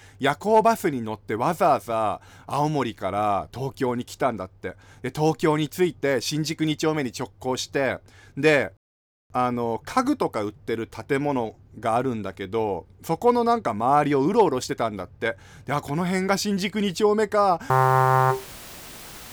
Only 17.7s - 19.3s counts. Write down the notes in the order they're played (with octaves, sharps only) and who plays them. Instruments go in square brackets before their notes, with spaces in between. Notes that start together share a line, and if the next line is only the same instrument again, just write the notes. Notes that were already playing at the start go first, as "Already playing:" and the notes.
Already playing: [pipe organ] C3